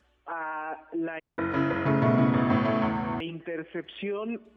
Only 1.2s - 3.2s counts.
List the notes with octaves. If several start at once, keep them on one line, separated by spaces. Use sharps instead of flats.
F#1 E4
C#3 E4
F#1 E4
C#3 A3
B2 A3
C#3 E4
A1
A2
A3
E2